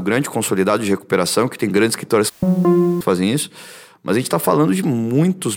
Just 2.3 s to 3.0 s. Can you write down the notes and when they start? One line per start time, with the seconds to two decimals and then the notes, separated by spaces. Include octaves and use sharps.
2.42 F3 F#3
2.65 F4